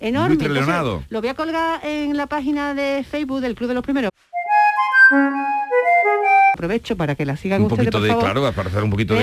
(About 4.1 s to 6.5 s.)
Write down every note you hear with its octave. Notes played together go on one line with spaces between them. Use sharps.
F5
G#5
C6
G6
C#4
G#5
B4
F5
G#4
G5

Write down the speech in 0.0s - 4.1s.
Enorme. Buitre leonado. Lo voy a colgar en la página de Facebook del Club de los Primeros.